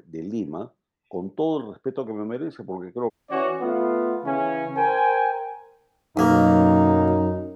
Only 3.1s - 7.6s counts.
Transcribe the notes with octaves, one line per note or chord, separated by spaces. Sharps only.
E3 C#4 F#4 C#5 D5
A3 B3 F4
C#3 E3 C#4
A#4 C5 G5 G#5
B1 F#2 A#3 D#4